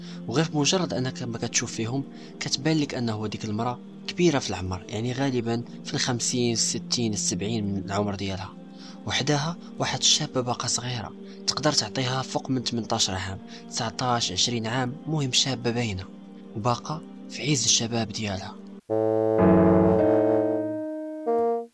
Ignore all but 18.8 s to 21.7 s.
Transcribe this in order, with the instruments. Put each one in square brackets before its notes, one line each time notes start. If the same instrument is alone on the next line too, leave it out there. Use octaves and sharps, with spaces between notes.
[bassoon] A2
[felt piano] F#2 E3
D#4
[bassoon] A#3